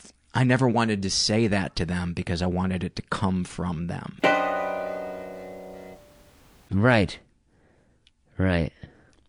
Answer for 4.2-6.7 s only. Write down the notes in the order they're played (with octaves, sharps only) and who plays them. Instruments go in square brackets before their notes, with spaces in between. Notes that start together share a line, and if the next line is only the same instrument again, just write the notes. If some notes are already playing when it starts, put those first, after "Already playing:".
[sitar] F#2 B4 D#5 [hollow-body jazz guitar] D4 G4 C5